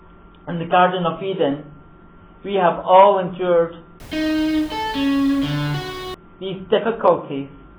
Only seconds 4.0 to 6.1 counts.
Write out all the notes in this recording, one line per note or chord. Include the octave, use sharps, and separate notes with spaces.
D#4
A4
C#4
D3
F#4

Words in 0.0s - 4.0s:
in the Garden of Eden, we have all endured